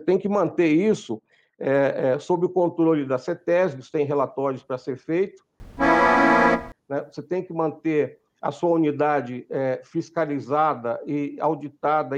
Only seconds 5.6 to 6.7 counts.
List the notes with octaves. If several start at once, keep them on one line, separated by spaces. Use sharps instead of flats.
F3 A#3 B3 C#4 E4